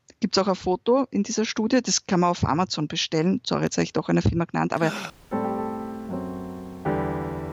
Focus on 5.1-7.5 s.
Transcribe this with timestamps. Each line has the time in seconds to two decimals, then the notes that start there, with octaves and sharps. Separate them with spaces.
5.31 A2 G3 C4 A4
5.44 G4
5.58 A4
6.08 F#2 F#3 C4
6.85 E2 D3 G3 B3 G4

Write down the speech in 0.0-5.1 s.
Gibt es auch ein Foto in dieser Studie, das kann man auf Amazon bestellen. Sorry, jetzt habe ich doch eine Firma genannt, aber